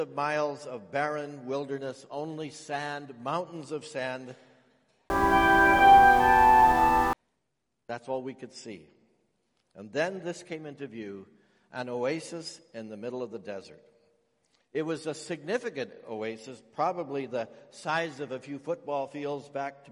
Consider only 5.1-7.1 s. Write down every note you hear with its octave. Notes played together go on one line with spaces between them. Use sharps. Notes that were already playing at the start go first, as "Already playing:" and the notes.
Already playing: G3 C#4 E4 G4
G5
B3 F#4 G5
A5
B3 E4 G4 A5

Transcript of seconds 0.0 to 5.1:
of miles of barren wilderness, only sand, mountains of sand.